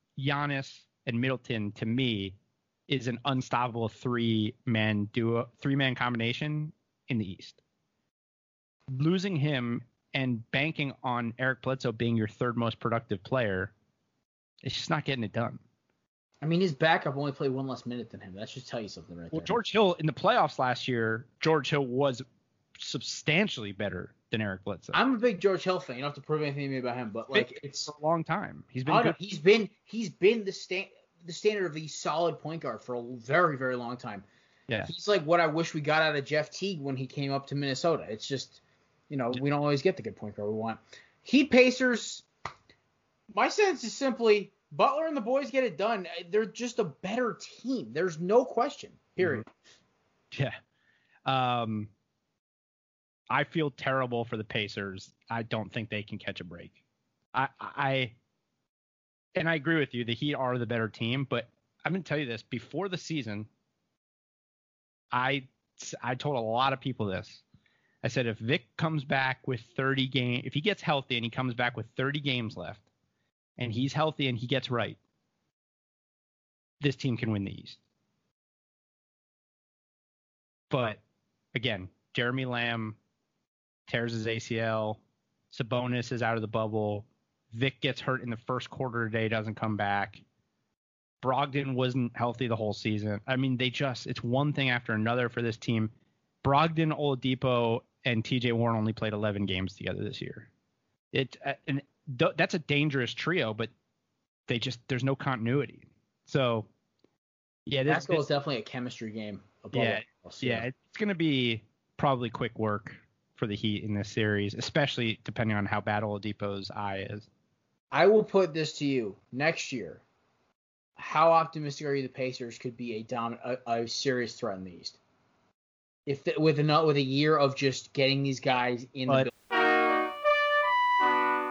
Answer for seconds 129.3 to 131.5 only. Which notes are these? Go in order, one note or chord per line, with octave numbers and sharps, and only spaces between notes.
A#3 D#4 F#4 A#4
D5
D5
B5
B3 D4 F#4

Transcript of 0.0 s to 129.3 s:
Giannis, and Middleton to me is an unstoppable three man duo, three man combination in the East. Losing him and banking on Eric Bledsoe being your third most productive player, it's just not getting it done. I mean, his backup only played one less minute than him. That should tell you something right well, there. George Hill in the playoffs last year, George Hill was substantially better than Eric Bledsoe. I'm a big George Hill fan. You don't have to prove anything to me about him, but like Big it's for a long time. He's been good. he's been he's been the sta- the standard of the solid point guard for a very very long time. Yeah. He's like what I wish we got out of Jeff Teague when he came up to Minnesota. It's just you know we don't always get the good point guard we want. Heat Pacers. My sense is simply Butler and the boys get it done. They're just a better team. There's no question. Period. Yeah. Um, I feel terrible for the Pacers. I don't think they can catch a break. I, I, and I agree with you. The Heat are the better team, but I'm gonna tell you this: before the season, I, I told a lot of people this. I said if Vic comes back with 30 game, if he gets healthy and he comes back with 30 games left, and he's healthy and he gets right, this team can win the East. But again, Jeremy Lamb tears his ACL. Sabonis is out of the bubble. Vic gets hurt in the first quarter today, doesn't come back. Brogdon wasn't healthy the whole season. I mean, they just, it's one thing after another for this team. Brogdon, Oladipo, and TJ Warren only played 11 games together this year. It, uh, and th- that's a dangerous trio, but they just, there's no continuity. So, yeah, this, Basketball this is definitely a chemistry game. above Yeah, else, yeah, it's going to be probably quick work for the Heat in this series, especially depending on how bad Oladipo's eye is. I will put this to you next year. How optimistic are you the Pacers could be a down a, a serious threat in the East? If the, with a with a year of just getting these guys in Well, the